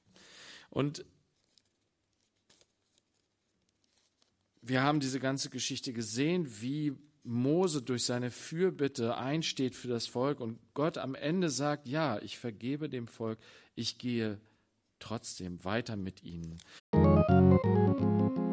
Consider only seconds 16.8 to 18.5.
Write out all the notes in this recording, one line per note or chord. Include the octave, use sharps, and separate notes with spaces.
F2 D#3 G#3 A#4
C#5
D#5
F#2 C#3 F#3 F5
C5
G#2 F#3 A#4
G#4
C#4
G#2 F3 G#3 C4
C4
F3 G#3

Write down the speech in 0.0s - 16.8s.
Und wir haben diese ganze Geschichte gesehen, wie Mose durch seine Fürbitte einsteht für das Volk und Gott am Ende sagt, ja, ich vergebe dem Volk, ich gehe trotzdem weiter mit ihnen.